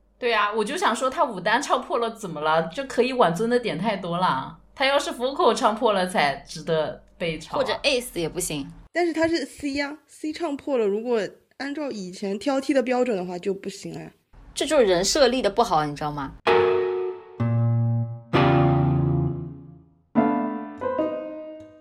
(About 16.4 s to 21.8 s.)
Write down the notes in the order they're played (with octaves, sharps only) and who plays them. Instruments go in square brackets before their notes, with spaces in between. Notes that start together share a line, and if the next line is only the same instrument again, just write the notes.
[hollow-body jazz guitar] F#4 A4 A#4 E5 G#5
A#2
E2 C#3 F4 G4 D5 A5
[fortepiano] A3 B3 D4 E5 F5
B4 C5
D#4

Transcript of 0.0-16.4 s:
对呀、我就想说他五单唱破了怎么了？就可以挽尊的点太多了。他要是 vocal 唱破了才值得被嘲啊，或者 ace 也不行。但是他是 C 呀、c 唱破了，如果 按照以前挑剔的标准的话就不行了呀。这就是人设立的不好，你知道吗？